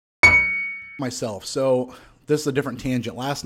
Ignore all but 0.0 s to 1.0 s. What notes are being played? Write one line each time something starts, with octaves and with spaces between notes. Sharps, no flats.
C#7